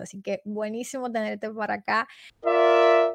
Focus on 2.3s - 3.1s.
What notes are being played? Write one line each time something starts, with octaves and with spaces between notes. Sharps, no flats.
F4 A#4 D5 E5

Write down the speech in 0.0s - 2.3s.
Así que buenísimo tenerte por acá